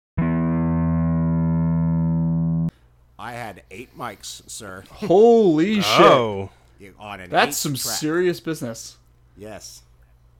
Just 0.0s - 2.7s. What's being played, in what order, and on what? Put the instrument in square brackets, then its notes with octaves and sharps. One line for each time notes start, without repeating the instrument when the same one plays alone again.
[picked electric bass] E3 B3